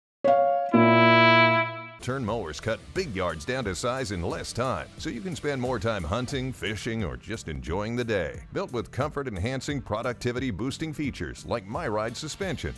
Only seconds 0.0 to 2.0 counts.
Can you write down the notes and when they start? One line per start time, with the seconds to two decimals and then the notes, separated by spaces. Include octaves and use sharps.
0.24 C#5 F5
0.74 A#2 E4